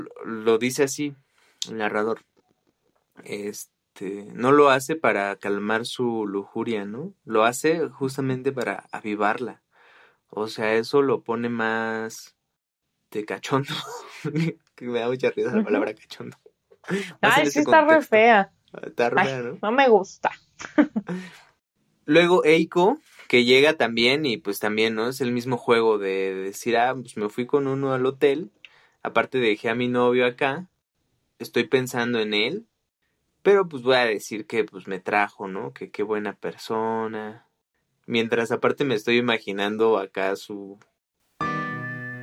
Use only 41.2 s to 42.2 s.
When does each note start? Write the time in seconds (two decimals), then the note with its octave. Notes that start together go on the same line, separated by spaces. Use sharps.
41.41 D#3 G3 B3 D6 A6
41.71 B2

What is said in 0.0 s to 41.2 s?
lo dice así el narrador, este, no lo hace para calmar su lujuria, ¿no? Lo hace justamente para avivarla. O sea, eso lo pone más de cachondo. que me da mucha risa la palabra cachondo. Ay, sí está re fea. Está re fea, ¿no? No me gusta. Luego Eiko, que llega también y pues también, ¿no? Es el mismo juego de decir, ah, pues me fui con uno al hotel, aparte dejé a mi novio acá, estoy pensando en él, pero pues voy a decir que pues me trajo, ¿no? Que qué buena persona. Mientras aparte me estoy imaginando acá su